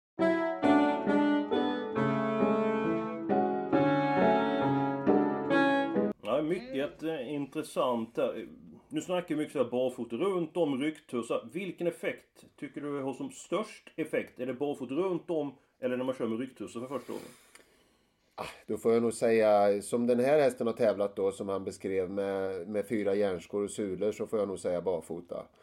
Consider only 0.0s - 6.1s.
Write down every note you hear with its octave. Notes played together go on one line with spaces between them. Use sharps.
F#3 E4
A3 C#4 D4 F#4
G#3 D4
B3 D4 A4
C#3 A3
G#3 C#4
E3
G#3 C#4 F#4
D3 C#4
F#3 A3
C#3
G#3 D4 F#4 A4
E3 C#4
G#3 B3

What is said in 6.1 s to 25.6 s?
Ja, mycket eh, intressant. Nu snackar vi mycket så här barfota runt om rycktussar. Vilken effekt tycker du har som störst effekt? Är det barfota runt om eller när man kör med rycktussar för första gången? Ah, då får jag nog säga, som den här hästen har tävlat då som han beskrev med, med fyra järnskor och sulor så får jag nog säga barfota.